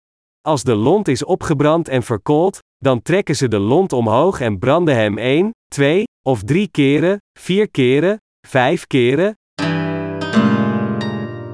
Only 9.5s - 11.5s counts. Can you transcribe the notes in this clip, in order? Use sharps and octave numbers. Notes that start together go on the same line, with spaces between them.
G2 E3
D#4
A#2 C#3 G#3 A3
A#5